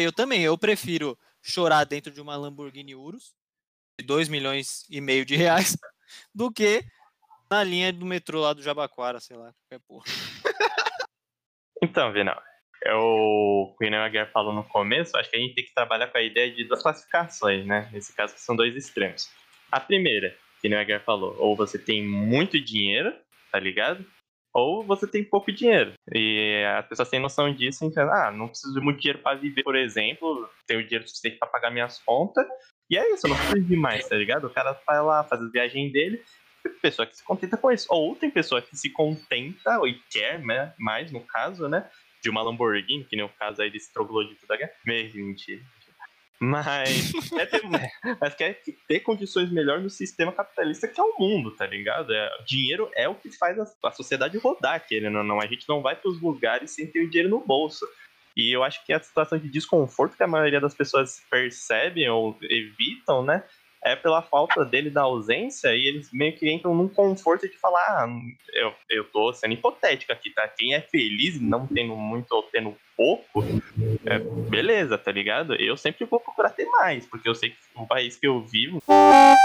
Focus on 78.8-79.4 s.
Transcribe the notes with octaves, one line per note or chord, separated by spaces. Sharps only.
D4 G4
C#4 G5